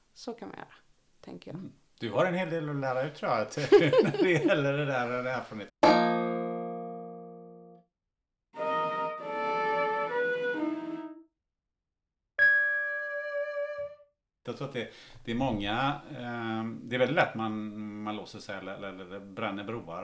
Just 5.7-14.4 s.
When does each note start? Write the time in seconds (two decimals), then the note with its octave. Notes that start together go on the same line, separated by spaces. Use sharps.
5.83 F3 A#3 D#4
8.56 A#4 D#5
9.23 A4 D5
10.10 B4
10.57 D#4 E4
12.39 D5 G#6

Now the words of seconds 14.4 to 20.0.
Jag tror att det, det är många. Eh, det är väldigt lätt man, man låser sig eller, eller, eller bränner broar.